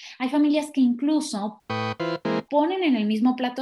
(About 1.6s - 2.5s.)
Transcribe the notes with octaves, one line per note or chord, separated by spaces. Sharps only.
A2 B4 G5 C#6 D#6
E3 F4 B4 C5
E3 G#3 A#3 C4